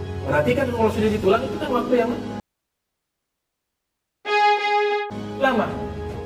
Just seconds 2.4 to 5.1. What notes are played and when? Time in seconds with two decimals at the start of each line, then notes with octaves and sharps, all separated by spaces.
4.27 G#4
4.60 G#4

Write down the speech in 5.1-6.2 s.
lama.